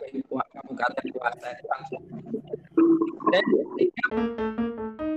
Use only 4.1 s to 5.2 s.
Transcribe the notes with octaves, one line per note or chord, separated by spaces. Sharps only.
A3
A#3
A3
A#3
A3
D#4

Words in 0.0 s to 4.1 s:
bagi kamu kalian puasa itu langsung. Dan ketika